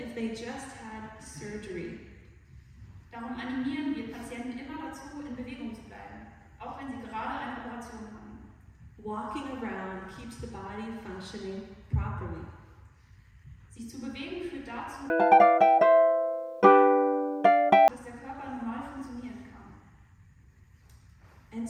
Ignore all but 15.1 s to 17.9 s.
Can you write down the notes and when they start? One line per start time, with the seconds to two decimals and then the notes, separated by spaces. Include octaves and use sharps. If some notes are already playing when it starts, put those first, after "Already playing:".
Already playing: E4 B4
15.20 F5 A5
15.32 G5
15.40 D5 F5
15.60 E5 G5
15.81 C5 E5
16.63 D4 G4 B4
17.44 D5 F5
17.72 E5 G5